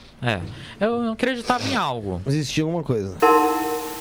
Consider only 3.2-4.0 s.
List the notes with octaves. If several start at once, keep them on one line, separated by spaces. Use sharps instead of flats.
D#4 E4 A#4 F#5 A5 C6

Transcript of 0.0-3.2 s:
É. Eu acreditava em algo. Existia alguma coisa.